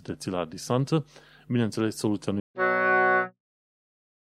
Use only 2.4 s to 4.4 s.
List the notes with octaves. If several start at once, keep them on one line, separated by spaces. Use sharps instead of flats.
B2 F#3